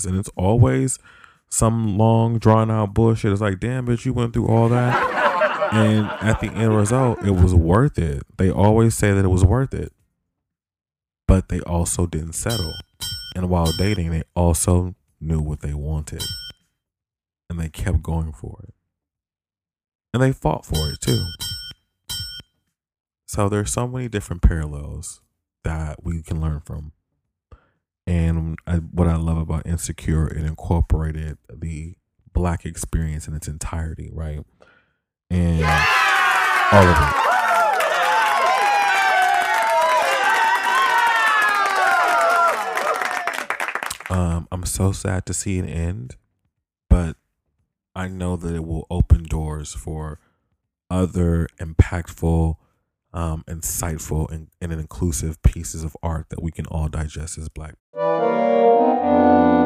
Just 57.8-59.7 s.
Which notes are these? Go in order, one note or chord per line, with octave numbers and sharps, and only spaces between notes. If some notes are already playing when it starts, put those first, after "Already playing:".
E3 B4 D5
G3 A#3 A#4 C#5 F5
B3 C4 D#4
F2 B3 D4